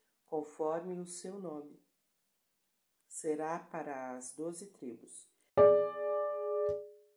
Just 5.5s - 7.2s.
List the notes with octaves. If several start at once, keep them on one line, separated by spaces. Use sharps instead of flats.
G#4 D5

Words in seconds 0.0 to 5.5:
conforme o seu nome. Será para as doze tribos,